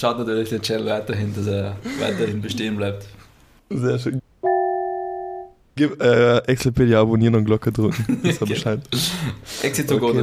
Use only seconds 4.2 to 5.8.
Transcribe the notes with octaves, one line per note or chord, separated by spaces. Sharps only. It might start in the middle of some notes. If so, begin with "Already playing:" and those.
F#4 E5 F5 G5 A6